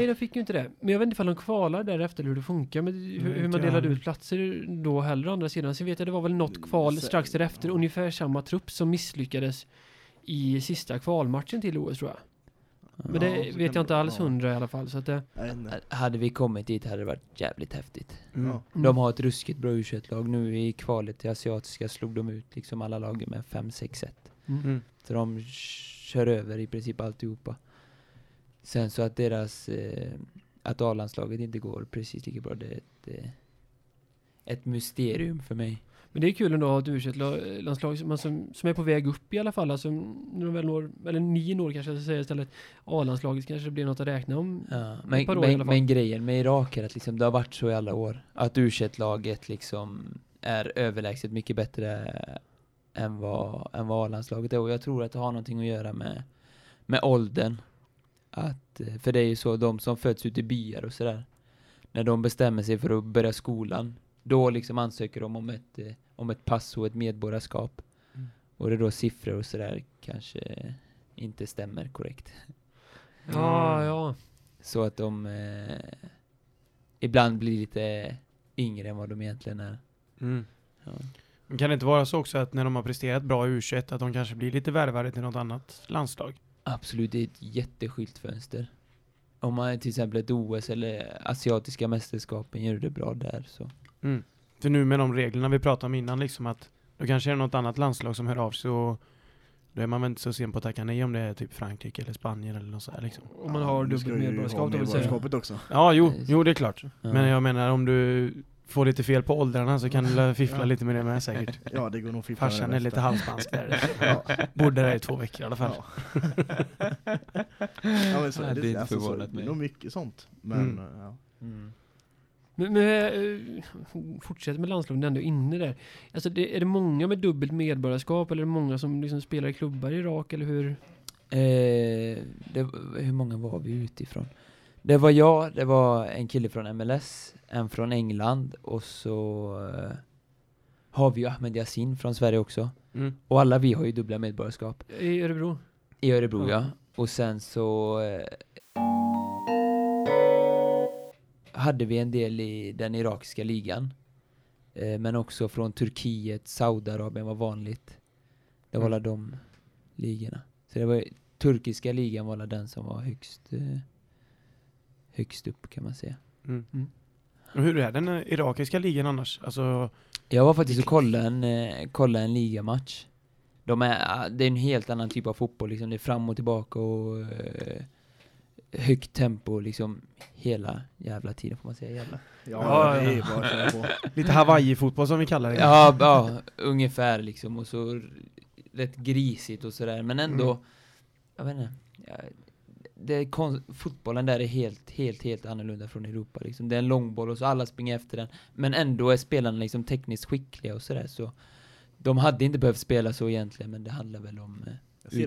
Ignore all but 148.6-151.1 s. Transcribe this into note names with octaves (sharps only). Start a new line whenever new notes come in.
G2 A#3 G#5
A#5
B3 A#4 F5 A5
D3 B3 B4 C#5 A#5